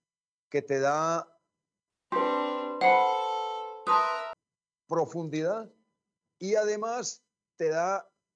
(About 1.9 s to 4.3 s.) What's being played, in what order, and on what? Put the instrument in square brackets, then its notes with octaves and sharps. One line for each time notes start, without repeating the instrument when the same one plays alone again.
[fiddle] C4 D4 [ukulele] G4 [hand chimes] B4 C6
[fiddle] A4 [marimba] C5 [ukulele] F#5 B5
[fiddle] A#4 E5 [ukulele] B4 [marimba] A5 C6 D#6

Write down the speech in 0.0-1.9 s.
que te da